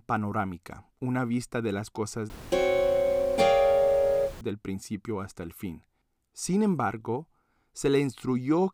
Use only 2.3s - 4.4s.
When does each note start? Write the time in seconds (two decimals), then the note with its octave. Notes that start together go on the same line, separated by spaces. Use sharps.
2.52 C4 F#4 C#5
3.38 G#4 A#4 C#5 D5 F5 G5